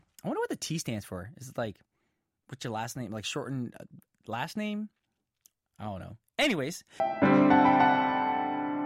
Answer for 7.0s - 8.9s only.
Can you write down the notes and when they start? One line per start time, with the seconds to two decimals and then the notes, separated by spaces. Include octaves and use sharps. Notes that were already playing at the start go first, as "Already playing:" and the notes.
Already playing: E5 G5
7.22 D3 G3 C4
7.50 F#5 A5
7.65 G5 B5
7.80 F#5 A5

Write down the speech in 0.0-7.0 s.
I wonder what the T stands for. Is it like, what's your last name? Like shortened uh, last name? I don't know. Anyways,